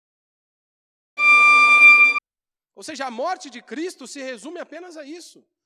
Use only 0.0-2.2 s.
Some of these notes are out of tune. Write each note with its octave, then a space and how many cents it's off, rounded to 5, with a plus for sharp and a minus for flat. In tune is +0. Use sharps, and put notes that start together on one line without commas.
D6 +20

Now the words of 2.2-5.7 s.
Ou seja, a morte de Cristo se resume apenas a isso: